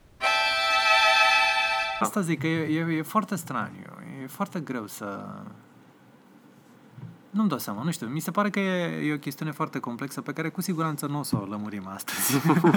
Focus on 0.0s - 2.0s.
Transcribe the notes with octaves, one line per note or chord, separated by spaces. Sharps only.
E5 G5 A5